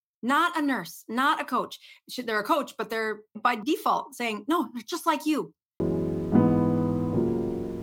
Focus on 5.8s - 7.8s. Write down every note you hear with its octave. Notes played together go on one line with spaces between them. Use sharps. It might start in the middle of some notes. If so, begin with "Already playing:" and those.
Already playing: F#2 E3 G#3 B3
G#2 E3 B3
C#2 C#3 F#3 A#3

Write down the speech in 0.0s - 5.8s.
not a nurse, not a coach. They're a coach, but they're by default saying, no, they're just like you.